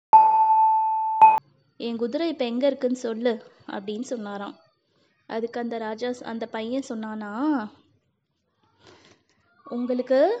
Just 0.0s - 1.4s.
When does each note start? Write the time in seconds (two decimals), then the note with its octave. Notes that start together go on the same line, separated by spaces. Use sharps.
0.13 A5
1.22 A5